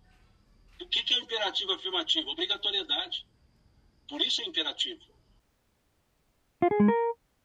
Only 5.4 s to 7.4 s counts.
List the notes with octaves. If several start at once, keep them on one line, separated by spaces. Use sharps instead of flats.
F4
G#4
G#3
A#4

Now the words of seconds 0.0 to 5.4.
O que, que é imperativo afirmativo? Obrigatoriedade. Por isso é imperativo.